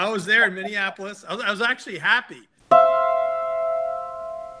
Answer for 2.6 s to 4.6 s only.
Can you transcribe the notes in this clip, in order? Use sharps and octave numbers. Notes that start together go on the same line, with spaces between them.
C5 E5 F5